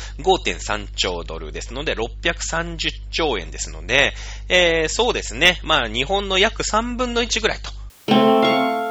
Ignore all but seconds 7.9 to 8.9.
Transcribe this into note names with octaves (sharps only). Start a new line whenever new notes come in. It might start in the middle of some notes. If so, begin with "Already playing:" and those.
A3 C4
F5 C#6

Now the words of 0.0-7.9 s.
5.3兆ドルですので、630兆円ですので、えー、そうですね。まあ、日本の約3分の1ぐらいと。